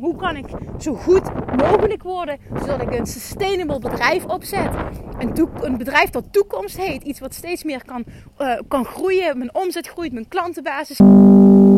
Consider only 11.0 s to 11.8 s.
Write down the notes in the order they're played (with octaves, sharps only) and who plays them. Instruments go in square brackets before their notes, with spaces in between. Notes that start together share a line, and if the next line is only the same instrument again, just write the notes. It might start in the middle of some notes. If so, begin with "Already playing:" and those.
Already playing: [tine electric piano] G3 B3 G4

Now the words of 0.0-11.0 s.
hoe kan ik zo goed mogelijk worden. Zodat ik een sustainable bedrijf opzet. Een, een bedrijf dat toekomst heet. Iets wat steeds meer kan, uh, kan groeien. Mijn omzet groeit, mijn klantenbasis